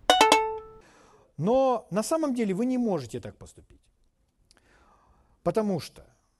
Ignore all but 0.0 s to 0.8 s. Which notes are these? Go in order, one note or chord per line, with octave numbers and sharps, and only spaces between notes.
F#5
A4
A4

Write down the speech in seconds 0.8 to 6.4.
Но на самом деле вы не можете так поступить. Потому что,